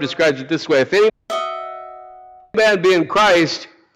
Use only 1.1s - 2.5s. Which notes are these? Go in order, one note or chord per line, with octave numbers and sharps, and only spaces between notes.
F#4 D#5 E5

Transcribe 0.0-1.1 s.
describes it this way If any